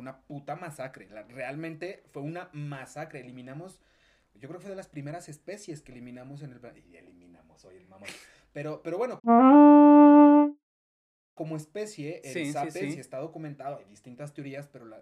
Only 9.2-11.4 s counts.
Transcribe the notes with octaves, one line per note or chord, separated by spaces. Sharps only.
A#3
C4
D4